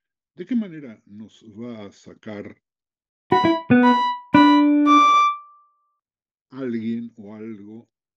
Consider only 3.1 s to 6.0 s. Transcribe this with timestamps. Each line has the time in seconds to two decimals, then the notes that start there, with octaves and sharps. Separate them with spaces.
3.32 F#4 B5
3.45 E4
3.71 B3
3.83 B5
4.34 D4 B5
4.87 D6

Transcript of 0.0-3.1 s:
¿De qué manera nos va a sacar